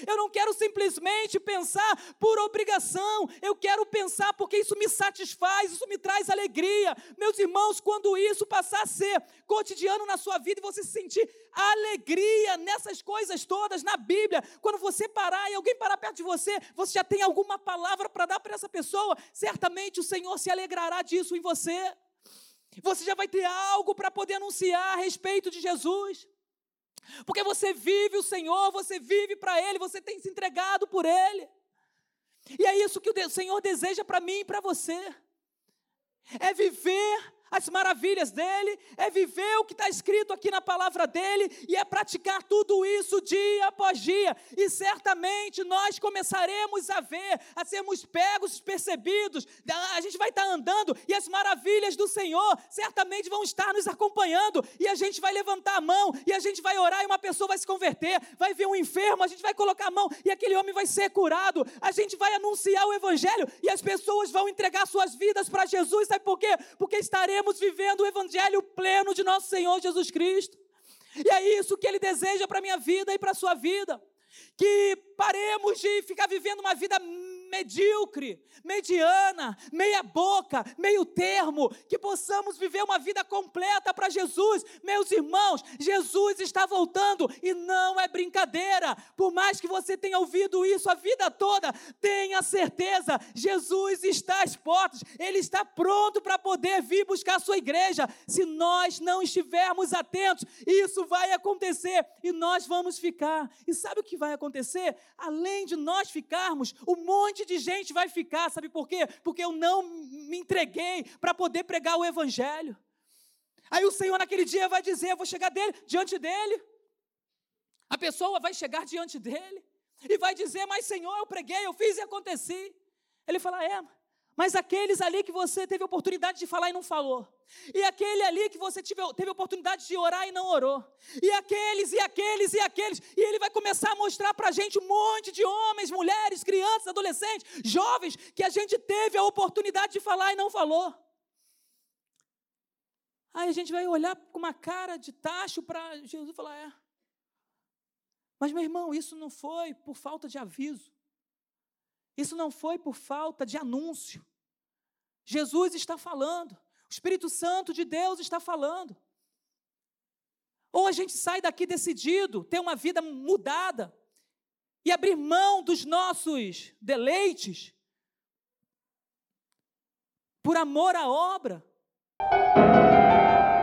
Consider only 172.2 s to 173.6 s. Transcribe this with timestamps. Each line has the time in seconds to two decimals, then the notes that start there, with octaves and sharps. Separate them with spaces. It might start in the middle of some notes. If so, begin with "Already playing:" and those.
Already playing: G5 A5
172.32 F#5 G#5
172.55 D2 C#3 F3 G#3 B3 E5 F#5
172.74 E5 F#5
172.92 F5 G5
173.10 G5 A5
173.28 G5 A5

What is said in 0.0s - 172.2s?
Eu não quero simplesmente pensar por obrigação, eu quero pensar porque isso me satisfaz, isso me traz alegria. Meus irmãos, quando isso passar a ser cotidiano na sua vida e você sentir alegria nessas coisas todas na Bíblia, quando você parar e alguém parar perto de você, você já tem alguma palavra palavra para dar para essa pessoa, certamente o Senhor se alegrará disso em você. Você já vai ter algo para poder anunciar a respeito de Jesus. Porque você vive o Senhor, você vive para Ele, você tem se entregado por Ele. E é isso que o Senhor deseja para mim e para você. É viver as maravilhas dele, é viver o que está escrito aqui na palavra dele e é praticar tudo isso dia após dia. E certamente nós começaremos a ver, a sermos pegos, percebidos. A gente vai estar tá andando e as maravilhas do Senhor certamente vão estar nos acompanhando. E a gente vai levantar a mão e a gente vai orar e uma pessoa vai se converter. Vai ver um enfermo, a gente vai colocar a mão e aquele homem vai ser curado. A gente vai anunciar o evangelho e as pessoas vão entregar suas vidas para Jesus. Sabe por quê? Porque estaremos estaremos vivendo o evangelho pleno de nosso Senhor Jesus Cristo. E é isso que ele deseja para a minha vida e para a sua vida. Que paremos de ficar vivendo uma vida medíocre, mediana, meia boca, meio termo, que possamos viver uma vida completa para Jesus. Meus irmãos, Jesus está voltando e não é brincadeira. Por mais que você tenha ouvido isso a vida toda, tenha certeza, Jesus está às portas, ele está pronto para poder vir buscar a sua igreja. Se nós não estivermos atentos, isso vai acontecer e nós vamos ficar. E sabe o que vai acontecer? Além de nós ficarmos, monte monte de gente vai ficar, sabe por quê? Porque eu não me entreguei para poder pregar o Evangelho. Aí o Senhor naquele dia vai dizer: Eu vou chegar dele, diante dele. A pessoa vai chegar diante dele e vai dizer: Mas Senhor, eu preguei, eu fiz e aconteci. Ele fala: É, Mas aqueles ali que você teve oportunidade de falar e não falou. E aquele ali que você teve, teve oportunidade de orar e não orou. E aqueles, e aqueles, e aqueles. E ele vai começar a mostrar para a gente um monte de homens, mulheres, crianças, adolescentes, jovens, que a gente teve a oportunidade de falar e não falou. Aí a gente vai olhar com uma cara de tacho para Jesus e falar: é. Mas, meu irmão, isso não foi por falta de aviso. Isso não foi por falta de anúncio. Jesus está falando, o Espírito Santo de Deus está falando. Ou a gente sai daqui decidido, ter uma vida mudada e abrir mão dos nossos deleites por amor à obra,